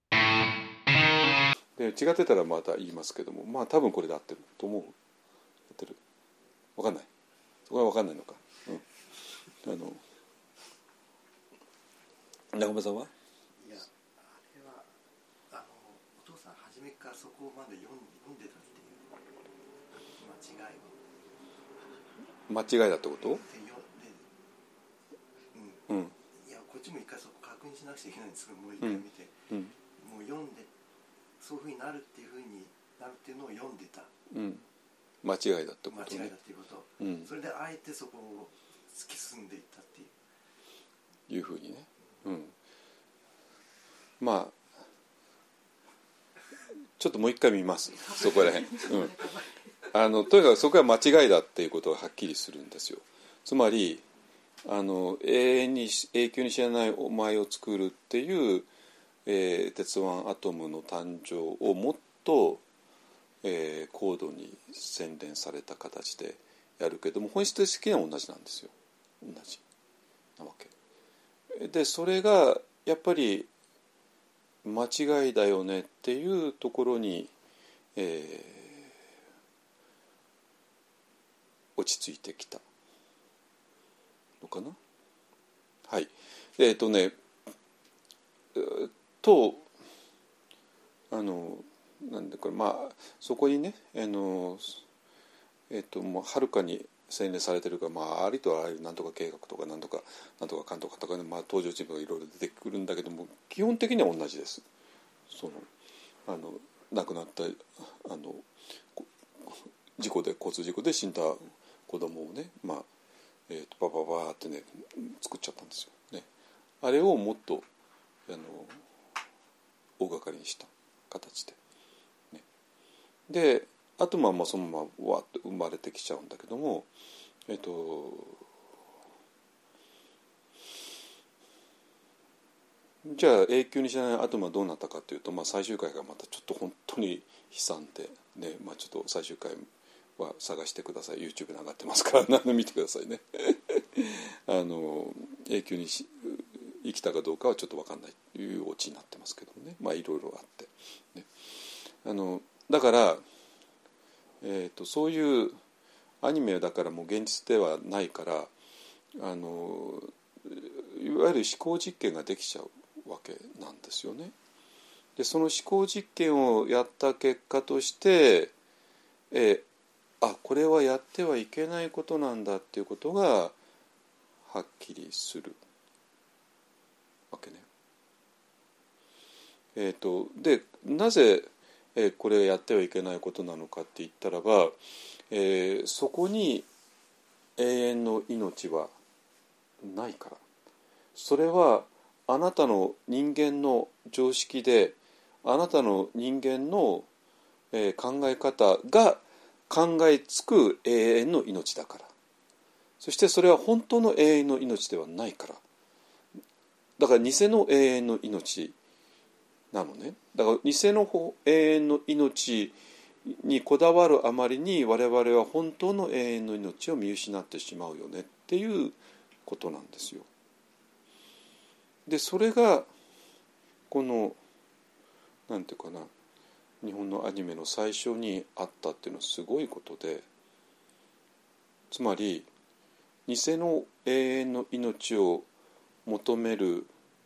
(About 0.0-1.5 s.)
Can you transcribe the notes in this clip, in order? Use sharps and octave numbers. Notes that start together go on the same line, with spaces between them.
A2
C#3
D#3
C#3